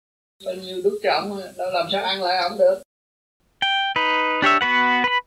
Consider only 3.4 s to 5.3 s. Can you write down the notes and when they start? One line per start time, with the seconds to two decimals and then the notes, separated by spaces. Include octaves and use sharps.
3.62 G5
3.96 D#4 B4
4.42 D4 G4 C#5 E5
4.61 B3 F#4 B4 F#5
5.04 B4 B5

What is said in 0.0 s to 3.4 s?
bao nhiêu cho ông đâu làm sao ăn lại ông được?